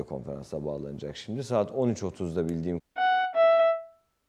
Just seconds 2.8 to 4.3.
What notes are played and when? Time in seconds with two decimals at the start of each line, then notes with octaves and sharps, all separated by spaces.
2.98 F#5
3.36 E5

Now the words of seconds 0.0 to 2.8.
konferansla bağlanacak. Şimdi saat 13.30'da bildiğim